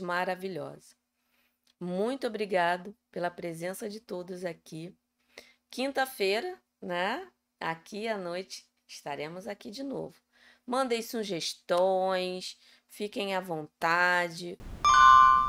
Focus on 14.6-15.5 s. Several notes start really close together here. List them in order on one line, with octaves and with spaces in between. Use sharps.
D6 C6 F#6